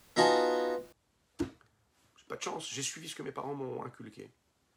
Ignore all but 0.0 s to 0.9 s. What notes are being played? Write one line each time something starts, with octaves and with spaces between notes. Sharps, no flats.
B3 D#4 F4 F#4 G#5 A5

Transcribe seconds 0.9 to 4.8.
j'ai pas de chance, j'ai suivi ce que mes parents m'ont inculqué.